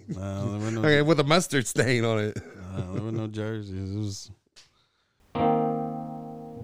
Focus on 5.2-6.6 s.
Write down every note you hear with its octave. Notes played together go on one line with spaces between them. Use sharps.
D#3 A#3 C4 D#4